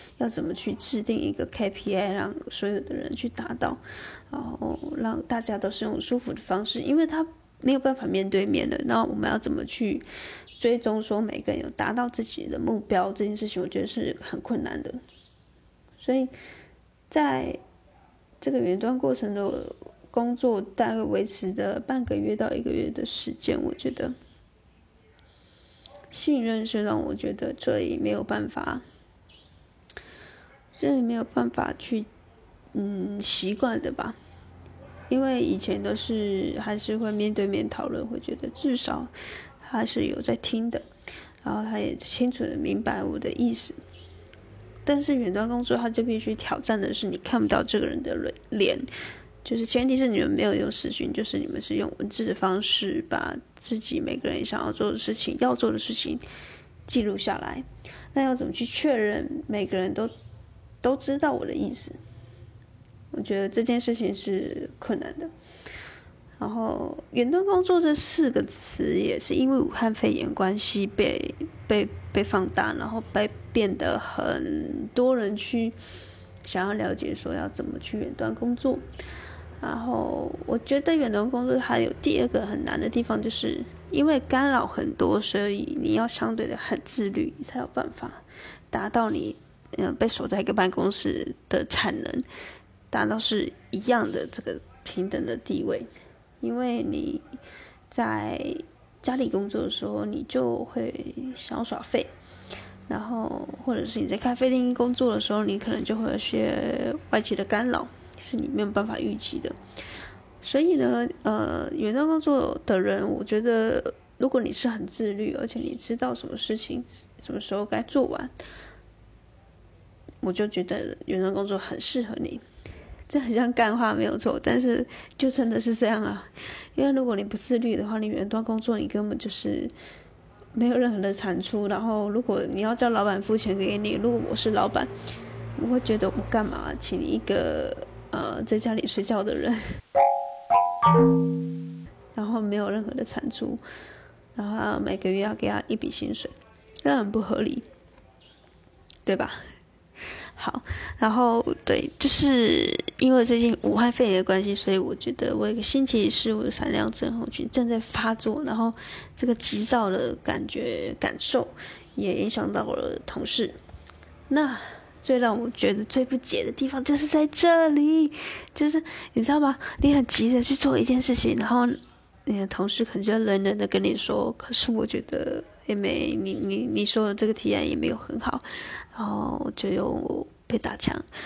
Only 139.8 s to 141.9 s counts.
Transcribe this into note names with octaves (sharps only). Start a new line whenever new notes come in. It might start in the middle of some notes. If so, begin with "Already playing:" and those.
C#5 F5 G5 G#5
F5 G5 A5 B5
E3 A5 A#5 D6
C4 A#4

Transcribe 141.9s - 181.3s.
然后没有任何的产出，然后每个月要给他一笔薪水，那很不合理，对吧？好，然后对，就是因为最近武汉肺炎的关系，所以我觉得我一个星期四五的闪亮症候群正在发作，然后这个急躁的感觉感受也影响到了同事。那最让我觉得最不解的地方就是在这里，就是你知道吗？你很急着去做一件事情，然后你的同事可能就冷冷的跟你说：“可是我觉得也没你你你说的这个提案也没有很好。”然后就又被打枪，